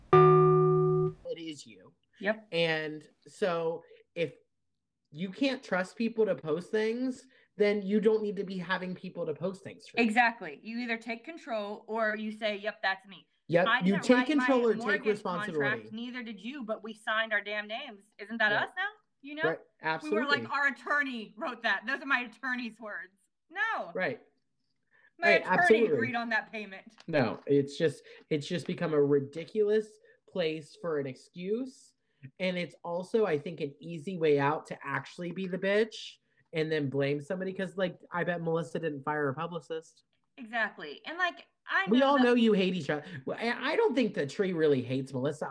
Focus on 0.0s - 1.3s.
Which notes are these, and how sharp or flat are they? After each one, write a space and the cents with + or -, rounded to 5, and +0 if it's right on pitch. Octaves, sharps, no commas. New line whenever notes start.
D#3 +10 F#4 +0 D6 +30